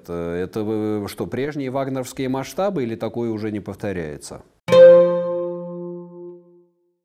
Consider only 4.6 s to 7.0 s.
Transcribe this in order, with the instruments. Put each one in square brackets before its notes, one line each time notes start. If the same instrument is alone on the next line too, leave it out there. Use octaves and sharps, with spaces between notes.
[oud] F3 C5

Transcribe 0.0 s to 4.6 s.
Это что, прежние вагнеровские масштабы или такое уже не повторяется?